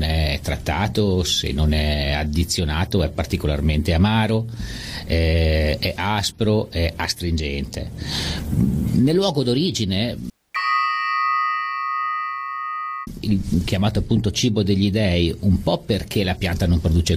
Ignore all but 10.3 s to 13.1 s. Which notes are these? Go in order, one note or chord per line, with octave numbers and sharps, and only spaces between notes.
C#6 D#6 A#6 B6 D7